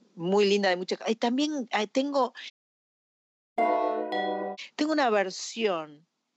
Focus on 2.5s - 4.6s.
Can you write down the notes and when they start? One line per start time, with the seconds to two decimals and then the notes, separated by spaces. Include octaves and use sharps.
3.58 A3 D#4 F#4 B4 F5
4.12 G3 F#5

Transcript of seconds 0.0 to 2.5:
muy linda de muchas. También tengo,